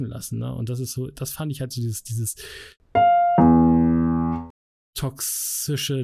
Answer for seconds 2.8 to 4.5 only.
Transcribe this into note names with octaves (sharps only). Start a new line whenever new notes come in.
F5
E2